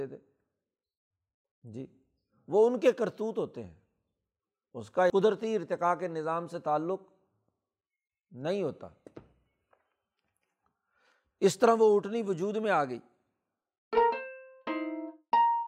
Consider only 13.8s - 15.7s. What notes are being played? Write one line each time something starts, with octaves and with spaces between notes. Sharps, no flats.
A4 A#4 A#5
C5
D#4 E4 C5
A#5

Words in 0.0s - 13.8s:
دے دے۔ جی وہ ان کے کرتوت ہوتے ہیں۔ اس کا قدرتی ارتقاء کے نظام سے تعلق نہیں ہوتا۔ اس طرح وہ اٹھنی وجود میں آ گئی۔